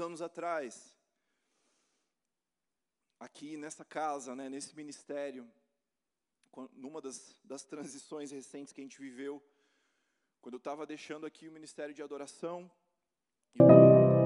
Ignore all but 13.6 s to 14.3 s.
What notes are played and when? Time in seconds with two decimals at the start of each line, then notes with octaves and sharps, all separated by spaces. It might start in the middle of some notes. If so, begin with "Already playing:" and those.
Already playing: C3 E3 C5 D5
13.69 G3 D#5